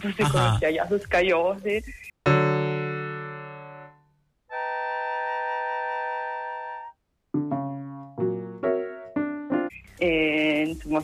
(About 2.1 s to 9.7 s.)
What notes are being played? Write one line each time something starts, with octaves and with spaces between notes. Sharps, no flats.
D3 F#3
B4 D#5 G5 A5 A#5
D3
C#3
A#2 F#3
F#4 A#4 C#5 E5
D4
C4 D4 F4